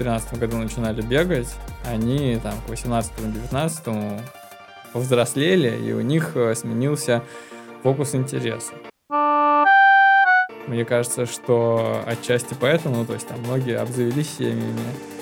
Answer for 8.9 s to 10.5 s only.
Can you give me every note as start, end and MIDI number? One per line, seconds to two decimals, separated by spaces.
9.12 9.64 62
9.65 10.21 79
10.26 10.41 78